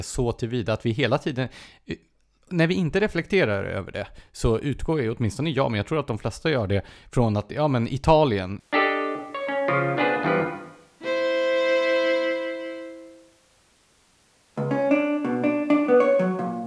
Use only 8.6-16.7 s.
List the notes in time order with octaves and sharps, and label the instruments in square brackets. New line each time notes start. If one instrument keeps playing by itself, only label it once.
[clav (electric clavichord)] D4 G4 A4 D#5
C#5
C#4
C#3 F3 F4
B3 D4 F4 G#4 B4 C5
E2 G2 F3 B4
[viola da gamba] E4 C5
[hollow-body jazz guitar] C#2
C#4
D4
B2
D4
D4
B3
C#5
F#3
A#2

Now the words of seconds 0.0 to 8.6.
så tillvida att vi hela tiden när vi inte reflekterar över det så utgår ju åtminstone jag, men jag tror att de flesta gör det, från att ja, men Italien,